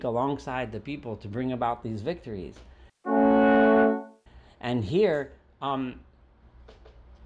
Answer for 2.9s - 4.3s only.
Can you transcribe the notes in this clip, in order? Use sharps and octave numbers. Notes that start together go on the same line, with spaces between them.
A3 C#4 F#4